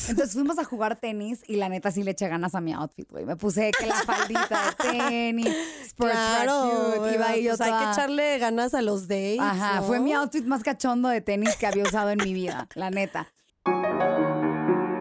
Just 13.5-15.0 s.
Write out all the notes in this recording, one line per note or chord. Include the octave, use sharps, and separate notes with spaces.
F#3 G#5 C#6
D#5
D#2
C#5 F#5
D#3
D#2
F#3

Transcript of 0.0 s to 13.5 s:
Entonces fuimos a jugar tenis y la neta sí le eché ganas a mi outfit, güey. Me puse que la faldita de tenis, sports bra cute, iba ahí yo pues hay que toda- echarle ganas a los dates. Ajá, ¿no? fue mi outfit más cachondo de tenis que había usado en mi vida, la neta.